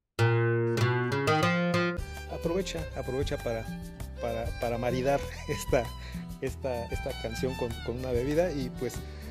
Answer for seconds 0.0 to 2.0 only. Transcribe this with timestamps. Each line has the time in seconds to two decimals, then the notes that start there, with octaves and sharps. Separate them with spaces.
0.19 A#2
0.77 C#3
0.81 B2
1.12 C#3
1.27 D#3
1.43 F3
1.74 F3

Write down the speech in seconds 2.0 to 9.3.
aprovecha, aprovecha para, para, para maridar esta, esta, esta canción con, con una bebida y pues